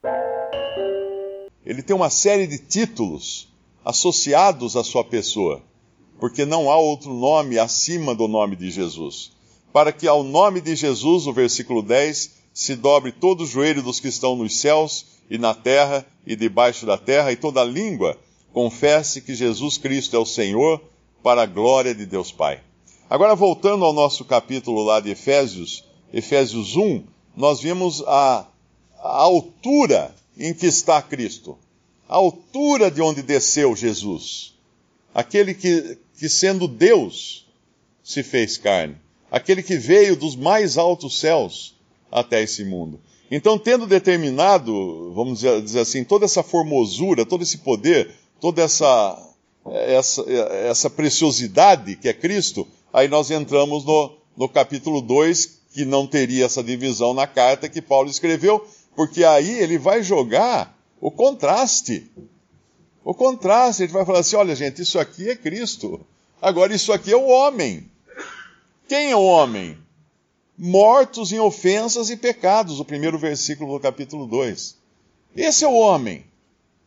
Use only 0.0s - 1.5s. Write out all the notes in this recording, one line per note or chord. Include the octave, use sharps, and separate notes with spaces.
A#4 C5 E5 F5 G#5 A5
C#5 F7 F#7
G4 D5